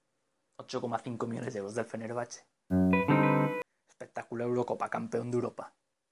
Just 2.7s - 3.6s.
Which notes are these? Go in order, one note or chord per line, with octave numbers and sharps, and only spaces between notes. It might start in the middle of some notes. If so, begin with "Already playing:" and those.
Already playing: F#2
B4
D3 G3 C4 D#4
B4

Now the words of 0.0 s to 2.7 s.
8,5 millones de euros del Fenerbahce.